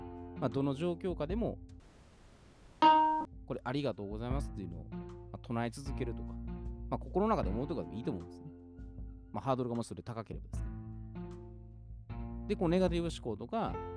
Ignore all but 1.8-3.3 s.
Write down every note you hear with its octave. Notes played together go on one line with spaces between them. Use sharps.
D#4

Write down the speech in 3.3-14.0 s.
これありがとうございますっていうのを、ま唱え続けるとか、まあ、心の中で思うとかでもいいと思うんですね。まあ、ハードルがもしそれ高ければですね。で、こうネガティブ思考とか、